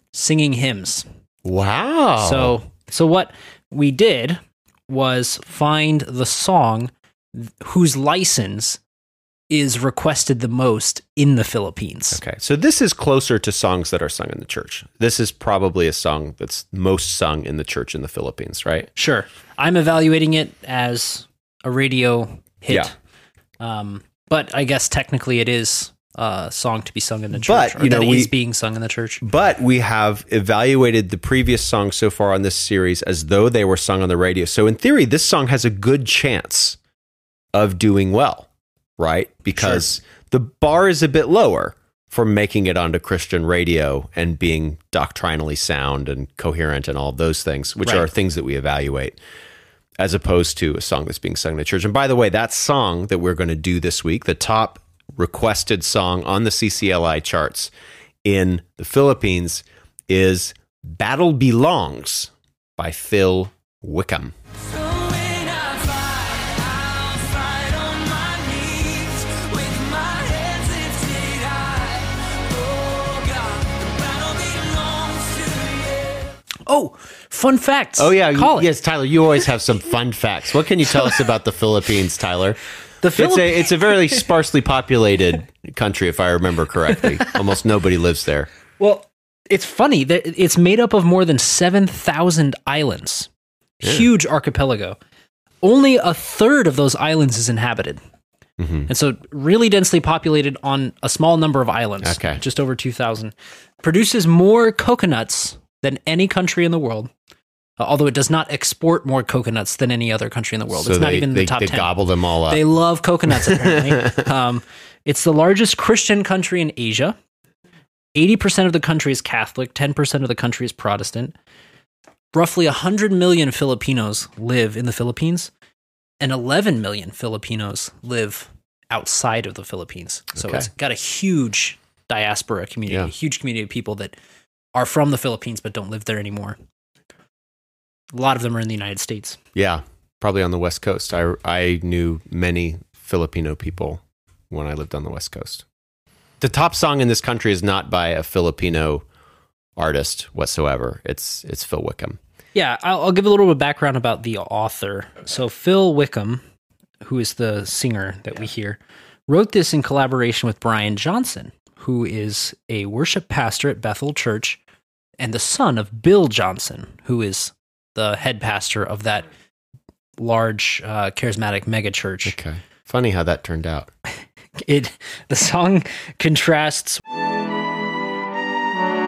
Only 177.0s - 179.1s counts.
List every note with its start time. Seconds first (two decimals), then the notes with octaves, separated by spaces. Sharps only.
177.11 E3 G#3 B3 D4 A5
177.52 B5
177.92 G3 B3 D4
178.34 A#5
178.75 F#3 A3 D4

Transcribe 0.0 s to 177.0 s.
singing hymns. Wow. So so what we did was find the song whose license is requested the most in the Philippines. Okay, so this is closer to songs that are sung in the church. This is probably a song that's most sung in the church in the Philippines, right? Sure. I'm evaluating it as a radio hit. Yeah. Um, but I guess technically it is a song to be sung in the But, church. or you know, that we- is being sung in the church. But we have evaluated the previous songs so far on this series as though they were sung on the radio. So in theory, this song has a good chance of doing well, right? Because the bar is a bit lower for making it onto Christian radio and being doctrinally sound and coherent and all those things, which Right. are things that we evaluate. as opposed to a song that's being sung in the church. And by the way, that song that we're going to do this week, the top requested song on the CCLI charts in the Philippines is Battle Belongs by Phil Wickham. Oh, fun facts. Oh yeah, you- yes, Tyler. You always have some fun facts. What can you tell us about the Philippines, Tyler? The It's Philippines. a it's a very sparsely populated country, if I remember correctly. Almost nobody lives there. Well, it's funny that it's made up of more than 7,000 islands. Huge archipelago. Only a third of those islands is inhabited. Mm-hmm. And so, really densely populated on a small number of islands. Okay. Just over 2,000. Produces more coconuts than any country in the world. uh, although it does not export more coconuts than any other country in the world. So it's not even they, the top they 10. gobble them all up. They love coconuts, apparently. um, it's the largest Christian country in Asia. 80% of the country is Catholic, 10% of the country is Protestant. Roughly 100 million Filipinos live in the Philippines, and 11 million Filipinos live outside of the Philippines. So Okay. it's got a huge diaspora community, Yeah. a huge community of people that are from the Philippines but don't live there anymore. A lot of them are in the United States. yeah, probably on the West Coast. I I knew many Filipino people when I lived on the West Coast. The top song in this country is not by a Filipino artist whatsoever. It's it's Phil Wickham. Yeah, I'll, I'll give a little bit of background about the author. So, Phil Wickham, who is the singer that we hear, wrote this in collaboration with Brian Johnson, who is a worship pastor at Bethel Church and the son of Bill Johnson, who is the head pastor of that large uh, charismatic megachurch. Okay. Funny how that turned out. It the song contrasts